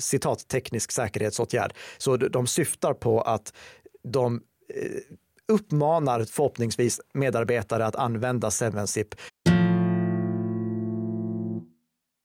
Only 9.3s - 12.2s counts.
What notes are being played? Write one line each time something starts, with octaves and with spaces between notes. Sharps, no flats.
A2 F3